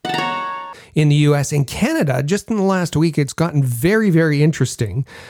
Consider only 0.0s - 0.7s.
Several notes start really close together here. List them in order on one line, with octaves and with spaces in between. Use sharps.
F#5 A5 A#5 C#5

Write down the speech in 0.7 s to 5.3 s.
in the U.S. and Canada. Just in the last week, it's gotten very very interesting.